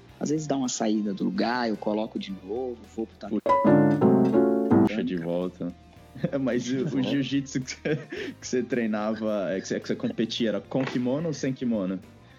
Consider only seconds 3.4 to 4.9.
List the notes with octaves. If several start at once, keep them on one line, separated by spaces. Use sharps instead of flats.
C#5 B5
G#2 D3 C#4 D4 F4
C3 F#3 G#3 A3 C4
A3 C#4 F4 F#4
C2 A2 B3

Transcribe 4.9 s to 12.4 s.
Puxa de volta. Mas o, o jiu-jitsu que, que, você treinava, é, que você, que você competia, era com kimono ou sem kimono?